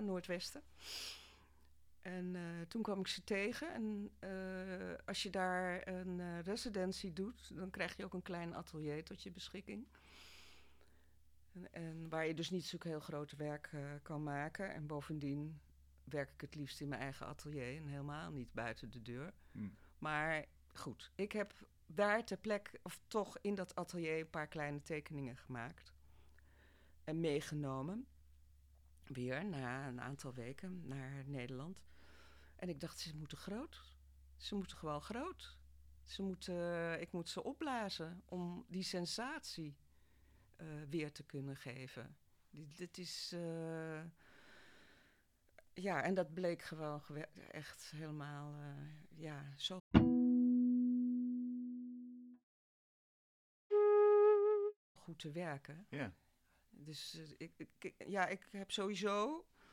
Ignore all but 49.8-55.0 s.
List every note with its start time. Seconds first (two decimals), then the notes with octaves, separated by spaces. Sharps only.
49.94 B3 E4
53.71 G#4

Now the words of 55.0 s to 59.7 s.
goed te werken. Ja. Dus ik, ik, ja, ik heb sowieso,